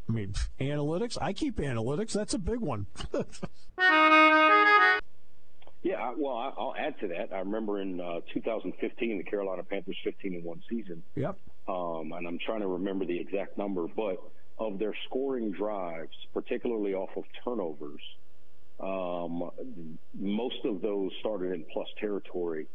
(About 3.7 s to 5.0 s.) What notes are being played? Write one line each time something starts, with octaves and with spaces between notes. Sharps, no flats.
F#4
D#4
D#4
D#4
G#4
G#4
F#4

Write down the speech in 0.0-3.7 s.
I mean, analytics. I keep analytics. That's a big one.